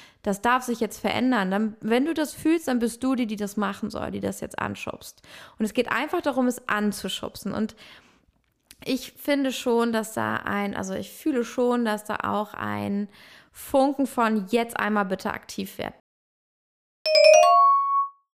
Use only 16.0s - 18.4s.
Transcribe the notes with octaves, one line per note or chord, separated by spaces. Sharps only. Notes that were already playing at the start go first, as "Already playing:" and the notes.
D#5
D5
D#5
F5
C#6